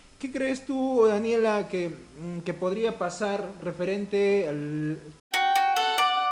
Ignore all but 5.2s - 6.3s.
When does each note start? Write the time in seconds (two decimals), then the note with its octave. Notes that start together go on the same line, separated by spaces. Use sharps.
5.34 F#4 G5
5.56 F#4
5.76 A4 F#5
5.98 D5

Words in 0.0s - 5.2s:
¿Qué crees tú, Daniela, que, mm, que podría pasar referente a